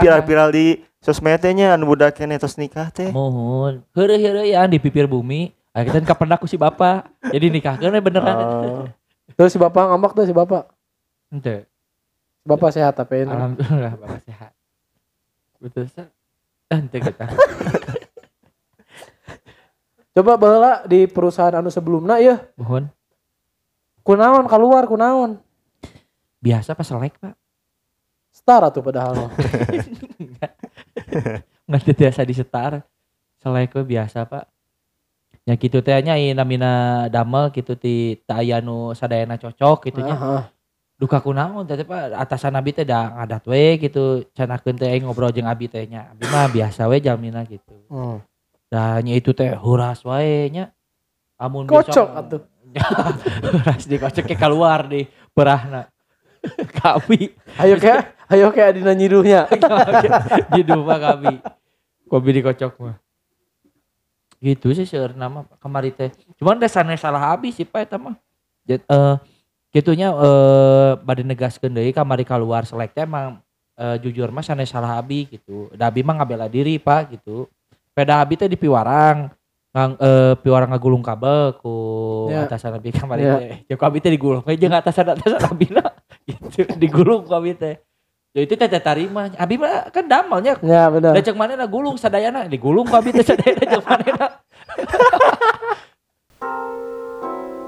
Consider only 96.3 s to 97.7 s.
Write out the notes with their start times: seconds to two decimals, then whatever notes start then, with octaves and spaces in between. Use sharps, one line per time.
96.41 C4 G4 A4 A#4
97.22 F#3 C4 E4 B4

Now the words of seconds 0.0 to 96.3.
viral-viral di sosmed teh nya anu budak kene tos nikah teh Mohon. Heureuh-heureuh ya di pipir bumi. Akhirnya kan kapan aku si Bapak. Jadi nikahkeun we beneran. Oh. Terus si bapak ngambak tuh si bapak. Ente. Si bapak sehat tapi. Alhamdulillah Bapak sehat. Betul, Sa. Ente kita. Coba baheula di perusahaan anu sebelumna ya. Mohon. Kunaon keluar kunaon. Biasa pas selek, Pak. Setara tuh padahal. nggak biasa disetar selek we biasa pak ya gitu teh nya ieu namina damel gitu ti teu aya nu sadayana cocok gitu nya Heeh. duka kunaon teh pak atasan abi teh da ngadat we gitu canakeun teh ngobrol jeung abi teh nya abi mah biasa we jamina gitu Hmm. da nya itu teh huras wae nya amun Kocok atuh. huras dikocok ke keluar di perahna kami Ayo kayak ayo kayak Adina nyiduhnya. di rumah kami kopi dikocok mah. Gitu sih seueur nama kemari teh. Cuman dasarnya salah habis sih pak eta mah. Jat, eh gitunya eh bade negaskeun deui kamari keluar selek teh emang eh, jujur mah sanes salah abi gitu. Da abi mah ngabela diri pak gitu. Peda abi teh di piwarang ngang eh, piwarang ngagulung kabel ku Ya. atasan abi kamari Ya. teh jeung ku abi teh digulung we jeung atasan atasan abina gitu digulung ku abi teh Ya itu teh tarima. Abi mah kan damelnya. Ya benar. Da cek manehna gulung sadayana digulung ku abi teh sadayana cek manehna.